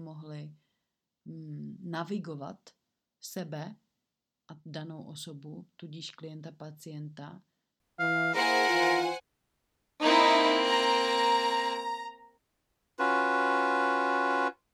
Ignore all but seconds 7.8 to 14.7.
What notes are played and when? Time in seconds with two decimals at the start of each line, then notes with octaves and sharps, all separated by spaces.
7.99 E3 F5
8.35 A#3 E4 G#4 A#4 C5 F#5 G#5
8.69 D#3 E3 F4
10.02 A#3 C4 D#4 E4
10.68 A#5
12.99 C#4 F4 F#4 B4